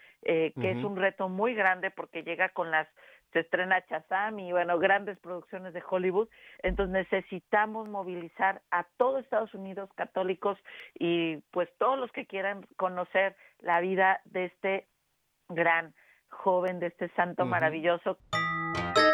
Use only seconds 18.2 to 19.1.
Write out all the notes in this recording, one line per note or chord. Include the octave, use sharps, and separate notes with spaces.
E3 D#6 B6
F2 F3
D#4 A4 D#5 E6 G#6 A#6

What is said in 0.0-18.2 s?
que es un reto muy grande porque llega con las se estrena Chazam y bueno, grandes producciones de Hollywood. Entonces necesitamos movilizar a todo Estados Unidos católicos y pues todos los que quieran conocer la vida de este gran joven, de este santo maravilloso